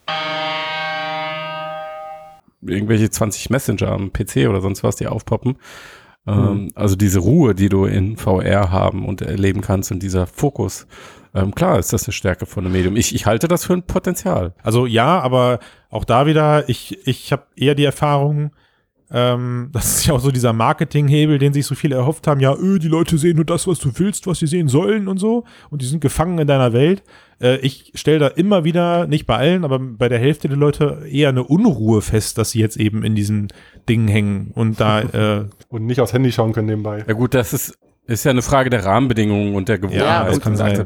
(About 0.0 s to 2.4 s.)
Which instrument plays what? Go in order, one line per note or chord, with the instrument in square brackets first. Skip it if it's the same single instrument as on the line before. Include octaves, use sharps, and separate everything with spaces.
[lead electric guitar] D#5 G5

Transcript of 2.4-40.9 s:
irgendwelche 20 Messenger am PC oder sonst was, die aufpoppen. Mhm. also diese Ruhe, die du in VR haben und erleben kannst und dieser Fokus. Ähm, klar ist das eine Stärke von einem Medium. Ich, ich halte das für ein Potenzial. Also ja, aber auch da wieder, ich, ich habe eher die Erfahrung, ähm, das ist ja auch so dieser Marketinghebel, den sich so viele erhofft haben. Ja, öh, die Leute sehen nur das, was du willst, was sie sehen sollen und so. Und die sind gefangen in deiner Welt. Äh, ich stelle da immer wieder, nicht bei allen, aber bei der Hälfte der Leute eher eine Unruhe fest, dass sie jetzt eben in diesen Dingen hängen und da äh, und nicht aufs Handy schauen können nebenbei. Ja gut, das ist ist ja eine Frage der Rahmenbedingungen und der Gewohnheit. Ja, das kann sein.